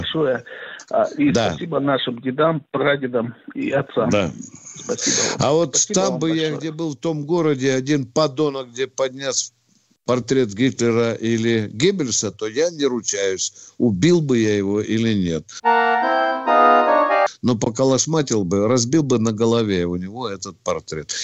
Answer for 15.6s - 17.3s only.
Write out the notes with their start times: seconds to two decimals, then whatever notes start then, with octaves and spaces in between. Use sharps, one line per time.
15.65 A#3 A#4 F#5 A5 A#5
16.02 C4 E4 G6
16.47 B3 D#4 F4 G#4 A#5 D#6
16.87 D4 D#4 C#5
17.10 G4 D5 D#5 F5 G#5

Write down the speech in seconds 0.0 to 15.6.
большое. А, и да. спасибо нашим дедам, прадедам и отцам. Да. Спасибо вам. А вот спасибо там бы большое. я, где был в том городе, один подонок, где поднес портрет Гитлера или Геббельса, то я не ручаюсь, убил бы я его или нет.